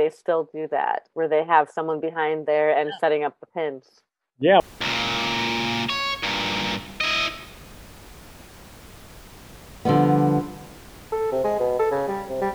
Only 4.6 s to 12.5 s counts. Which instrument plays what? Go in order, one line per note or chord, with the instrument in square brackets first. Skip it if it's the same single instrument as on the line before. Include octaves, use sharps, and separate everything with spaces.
[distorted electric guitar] C#2 A#2
C#5
G2 A#2
E4 D#5
[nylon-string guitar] D3 F3 G3 B3
[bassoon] A4
C3
G#3
B2
A4
C#3
G3
C3
G3